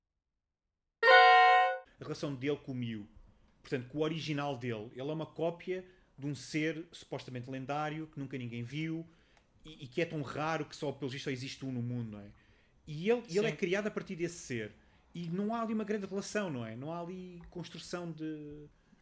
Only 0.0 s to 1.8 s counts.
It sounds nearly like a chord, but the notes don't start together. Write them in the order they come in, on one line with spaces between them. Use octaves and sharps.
A#4 C5 F#5